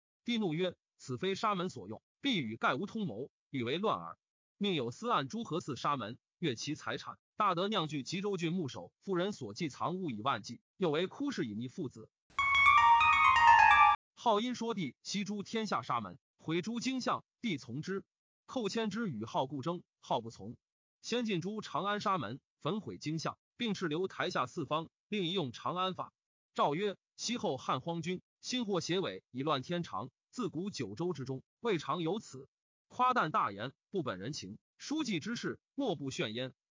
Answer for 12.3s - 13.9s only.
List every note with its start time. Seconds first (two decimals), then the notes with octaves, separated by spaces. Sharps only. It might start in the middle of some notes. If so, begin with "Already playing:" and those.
12.39 C#6
12.55 C#6
12.66 D6
12.78 A#5
13.01 D#6
13.13 C#6
13.25 C6
13.36 A#5
13.47 A5
13.59 G#5
13.71 D6